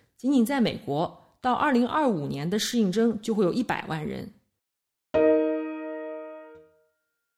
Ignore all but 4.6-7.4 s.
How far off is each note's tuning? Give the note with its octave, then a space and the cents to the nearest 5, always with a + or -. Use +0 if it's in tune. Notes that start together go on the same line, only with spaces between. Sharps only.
D#4 +15 A#4 +0 D#5 +0